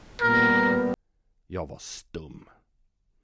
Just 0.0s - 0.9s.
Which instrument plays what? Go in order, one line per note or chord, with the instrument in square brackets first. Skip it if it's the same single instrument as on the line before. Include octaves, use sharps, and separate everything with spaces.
[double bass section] A#2 G3 B3 [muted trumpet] A#4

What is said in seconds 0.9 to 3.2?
Jag var stum.